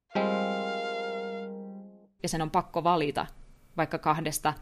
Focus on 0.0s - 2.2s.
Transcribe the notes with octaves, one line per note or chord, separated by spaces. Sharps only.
F3 G3 G#3 C4 A#4 F5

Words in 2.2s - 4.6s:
ja sen on pakko valita vaikka kahdesta